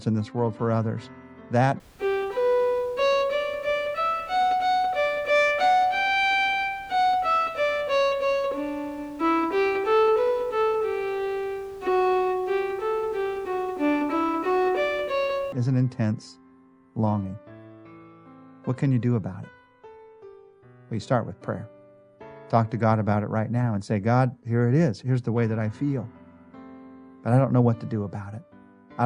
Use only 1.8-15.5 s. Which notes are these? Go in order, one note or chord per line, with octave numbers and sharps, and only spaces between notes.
G4
B4
C#5
D5
D5
E5
F#5
F#5
D5
D5
F#5
G5
F#5
E5
D5
C#5
C#5
D4
E4
G4
A4
B4
A4
G4
F#4
G4
A4
G4
F#4
D4
E4
F#4
D5
C#5